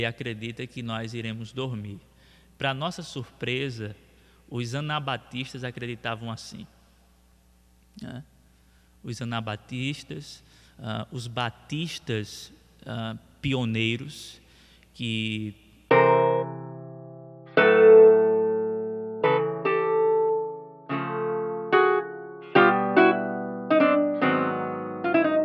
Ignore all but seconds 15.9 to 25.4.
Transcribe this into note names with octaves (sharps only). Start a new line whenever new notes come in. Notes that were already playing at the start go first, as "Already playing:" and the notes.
C3 E3 A#4 C5
A2 F#3 A3 A4 B4
C#3 E3 A4 B4
G4 A4
C#3 F3 A3
F#4 G#4
B2 G3 B3 F4 G4
E4 F#4
D#4
C4 D4
G#2 D#3 F#3 B3 C4
F4
E4
D#4